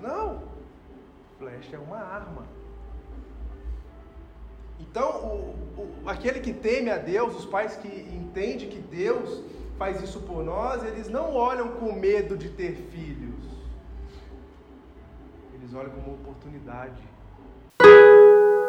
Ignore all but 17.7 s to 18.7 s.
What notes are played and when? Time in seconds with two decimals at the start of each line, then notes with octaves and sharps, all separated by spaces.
17.80 G#4 B4